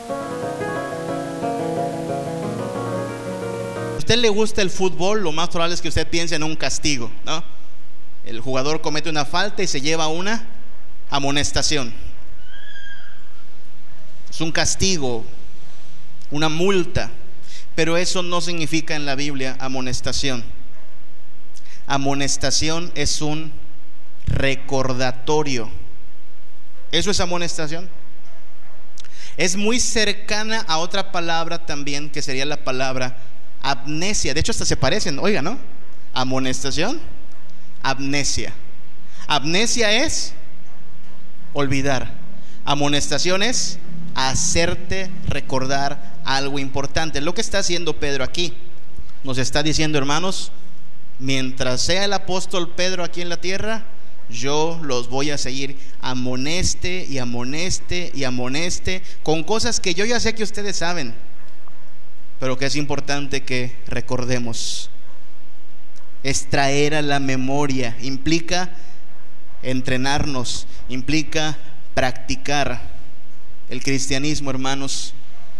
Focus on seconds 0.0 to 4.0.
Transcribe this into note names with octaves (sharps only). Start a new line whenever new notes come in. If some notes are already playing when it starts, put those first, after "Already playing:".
Already playing: A#3
C#3 C#4
E3 E4
B3
C#3 D#4
E3 G#4
F#4
C#3 E4
E3
C#3 E4
E3
C#3 A#3
E3
C#3
E3
C#3
E3
A#2 G#3
F#3 B3
A#2 C#4
D#4
F#3
G#4
A#2 A#4
A#4
F#3
B4
A#2 A#4
A#4
F#3
A#4
A#2 D#4